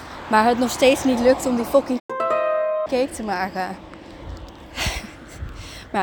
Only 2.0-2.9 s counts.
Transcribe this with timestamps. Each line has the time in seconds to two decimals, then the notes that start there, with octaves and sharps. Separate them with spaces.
2.09 C5
2.20 E5
2.30 D#5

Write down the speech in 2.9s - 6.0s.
cake te maken. maar